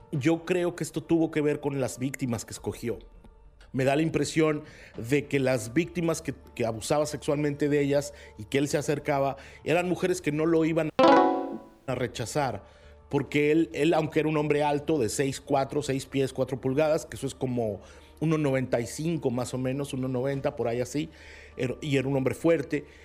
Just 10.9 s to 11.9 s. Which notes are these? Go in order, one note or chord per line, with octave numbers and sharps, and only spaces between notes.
C4 C#4 E4 F#4 B4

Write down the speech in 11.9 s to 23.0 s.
a rechazar porque él, él, aunque era un hombre alto de 6'4, 6 pies, 4 pulgadas, que eso es como 1,95 más o menos, 1,90 por ahí así, er, y era un hombre fuerte,